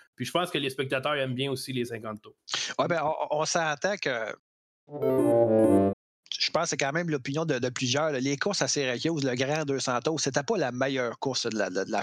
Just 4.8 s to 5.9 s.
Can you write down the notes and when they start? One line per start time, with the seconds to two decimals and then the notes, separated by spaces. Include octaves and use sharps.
4.90 D3
4.96 C3
5.02 A4
5.10 G4
5.18 A#2 D4 F4
5.41 A2
5.59 E4
5.64 G2 D4 F4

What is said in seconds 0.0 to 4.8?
Puis je pense que les spectateurs aiment bien aussi les 50 tours. Ouais, ben, on, s'entend que